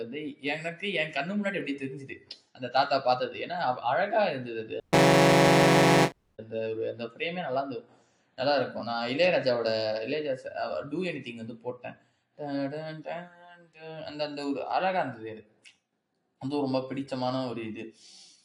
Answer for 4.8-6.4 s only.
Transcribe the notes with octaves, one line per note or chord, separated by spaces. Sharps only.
C#3 E3 F#3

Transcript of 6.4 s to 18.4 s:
அந்த ஒரு அந்த ஃப்ரேமே நல்லா இருந்தது. நல்லா இருக்கும். நான் இளையராஜாவோட இளையராஜா டூ எனி திங் வந்து போட்டேன். அந்த அந்த ஒரு அழகா இருந்தது அது. வந்து ரொம்ப பிடிச்சமான ஒரு இது.